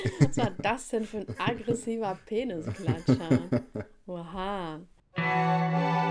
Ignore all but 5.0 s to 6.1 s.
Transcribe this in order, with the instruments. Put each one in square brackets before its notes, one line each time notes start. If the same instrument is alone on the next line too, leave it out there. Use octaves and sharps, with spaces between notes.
[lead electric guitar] E3 [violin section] F#4 C#5 F#5 A5
[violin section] C#4 G4 B4 F#5 A5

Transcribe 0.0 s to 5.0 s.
Was war das denn für ein aggressiver Penisklatscher? Oha.